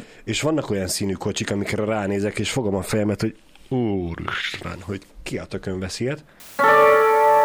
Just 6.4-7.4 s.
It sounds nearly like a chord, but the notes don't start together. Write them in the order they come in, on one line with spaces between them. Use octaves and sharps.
C#4 A4 D5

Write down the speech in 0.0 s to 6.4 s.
És, és vannak olyan színű kocsik, amikre ránézek, és fogom a fejemet, hogy úristen, hogy ki a tökön vesz ilyet.